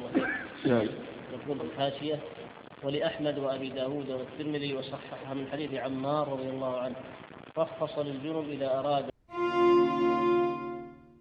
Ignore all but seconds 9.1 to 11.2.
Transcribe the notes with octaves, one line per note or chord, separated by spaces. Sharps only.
D#2 C#3 F4
F4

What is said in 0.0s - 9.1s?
الله عليه وسلم. نعم. يقول الحاشية. ولأحمد وأبي داود والترمذي وصححها من حديث عمار رضي الله عنه. رخص للجنب إذا أراد